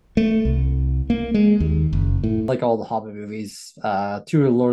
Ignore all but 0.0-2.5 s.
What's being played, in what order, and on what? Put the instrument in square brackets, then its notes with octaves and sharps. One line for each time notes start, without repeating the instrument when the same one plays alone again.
[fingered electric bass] A3
C2
A#3
G#3
D#2
F#1
A2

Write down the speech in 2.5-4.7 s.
like all the Hobbit movies, uh, two Lord